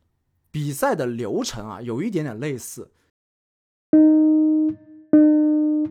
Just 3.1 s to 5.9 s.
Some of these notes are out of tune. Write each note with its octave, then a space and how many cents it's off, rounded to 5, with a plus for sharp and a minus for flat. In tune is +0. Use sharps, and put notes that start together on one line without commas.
D#4 -10
D#4 -45